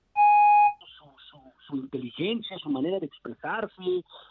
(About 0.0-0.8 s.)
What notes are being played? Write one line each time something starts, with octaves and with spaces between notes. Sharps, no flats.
G#5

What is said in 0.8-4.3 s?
su, su, su inteligencia, su manera de expresarse,